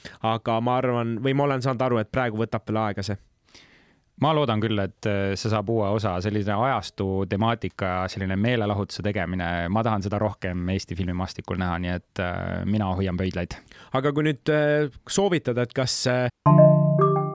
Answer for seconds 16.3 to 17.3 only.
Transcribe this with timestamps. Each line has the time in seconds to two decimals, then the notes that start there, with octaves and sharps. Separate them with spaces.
16.46 D3 F3 E5 A5 C6
16.58 D#5
16.99 G4 D6
17.16 G5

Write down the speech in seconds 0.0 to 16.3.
aga ma arvan või ma olen saanud aru, et praegu võtab veel aega see ma loodan küll, et äh, see saab uue osa, selline ajastu temaatika selline meelelahutuse tegemine, ma tahan seda rohkem Eesti filmimaastikul näha, nii et äh, mina hoian pöidlaid. aga kui nüüd äh, soovitada, et kas